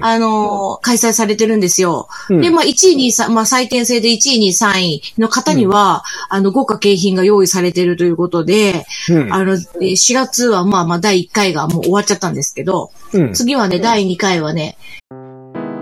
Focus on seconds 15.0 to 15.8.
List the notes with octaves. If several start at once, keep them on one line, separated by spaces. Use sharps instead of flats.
C3
D#3 G#3 B3 E4